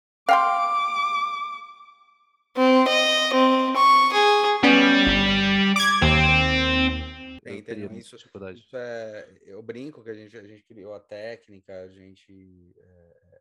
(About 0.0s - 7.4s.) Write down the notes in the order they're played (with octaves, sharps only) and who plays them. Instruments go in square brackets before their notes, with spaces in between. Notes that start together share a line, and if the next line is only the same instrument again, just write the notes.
[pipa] F5 G5 C6 [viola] D6
[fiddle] C4
D#5
C4
C#6
G#4
[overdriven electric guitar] G3 [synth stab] B3 C#4
[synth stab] G1
D6 G#6
[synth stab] D#2 [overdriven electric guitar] C4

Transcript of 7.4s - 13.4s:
Tem, eu teria muita isso, dificuldade. Isso é, eu brinco que a gente, a gente criou a técnica, a gente é,